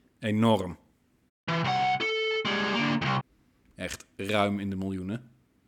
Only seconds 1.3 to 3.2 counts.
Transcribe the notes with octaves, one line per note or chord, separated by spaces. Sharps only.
E3
C2 F#5
A4
G3 G#3
D3 A#3
C2 F2